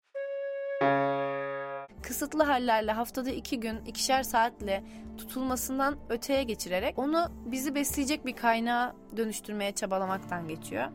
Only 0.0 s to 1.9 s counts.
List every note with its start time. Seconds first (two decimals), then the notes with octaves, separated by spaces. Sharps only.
0.15 C#5
0.81 C#3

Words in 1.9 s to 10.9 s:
kısıtlı hallerle haftada iki gün ikişer saatle tutulmasından öteye geçirerek onu bizi besleyecek bir kaynağa dönüştürmeye çabalamaktan geçiyor.